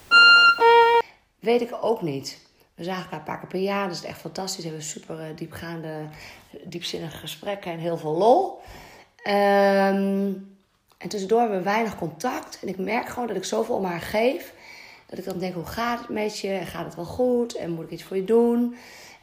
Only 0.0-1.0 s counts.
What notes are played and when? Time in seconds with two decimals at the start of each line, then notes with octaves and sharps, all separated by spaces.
0.11 F6
0.61 A#4